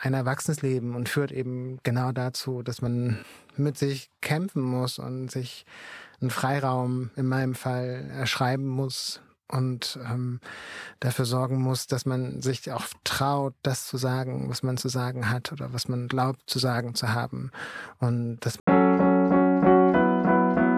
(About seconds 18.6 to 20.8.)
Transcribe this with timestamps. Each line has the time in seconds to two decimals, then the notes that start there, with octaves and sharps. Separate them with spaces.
18.67 F#3 C#4 A4
18.99 F#3 C#4 A4
19.31 F#3 C#4 F#4
19.63 F#3 C#4 F#4
19.94 F#3 B3 E4 B4
20.25 F#3 B3 E4 B4
20.56 F#3 B3 E4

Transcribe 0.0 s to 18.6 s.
ein Erwachsenes und führt eben genau dazu, dass man mit sich kämpfen muss und sich einen Freiraum in meinem Fall erschreiben muss, und ähm, dafür sorgen muss, dass man sich auch traut, das zu sagen, was man zu sagen hat oder was man glaubt zu sagen zu haben. Und dass